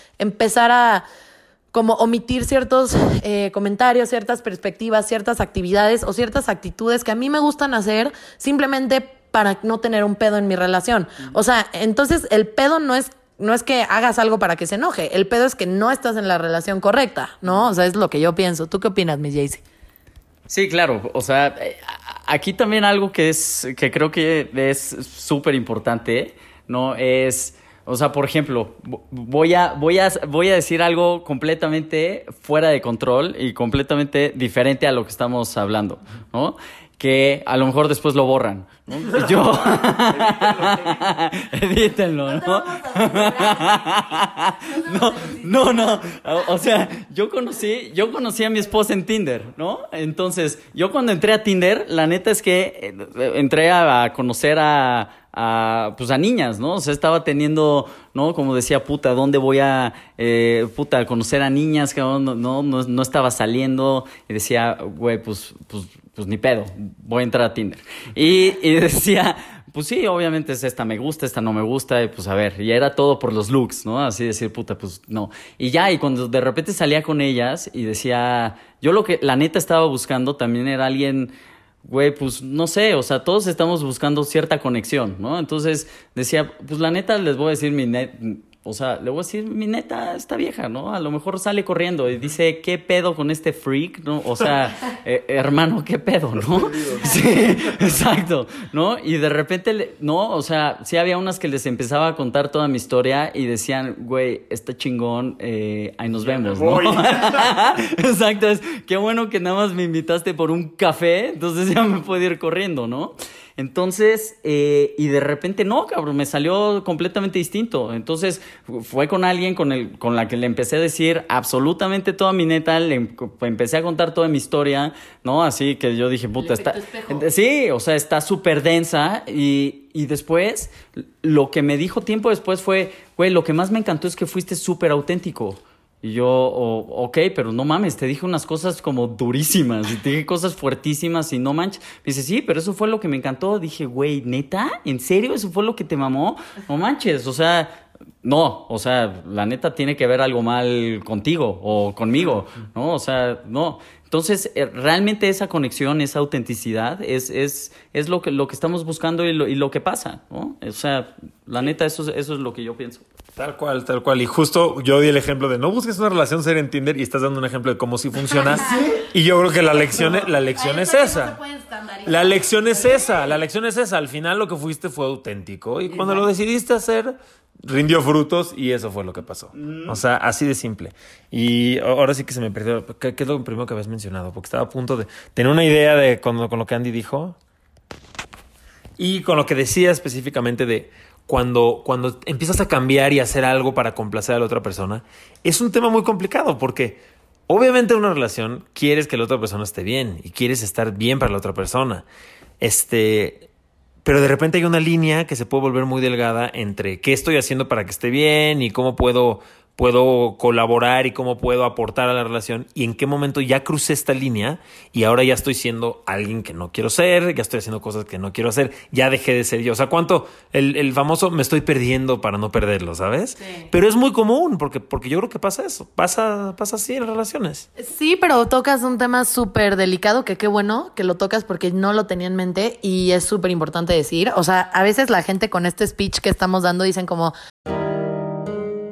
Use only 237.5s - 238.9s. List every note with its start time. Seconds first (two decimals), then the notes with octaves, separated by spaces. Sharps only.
237.66 D#3 G3 E4 A#4
238.46 G#3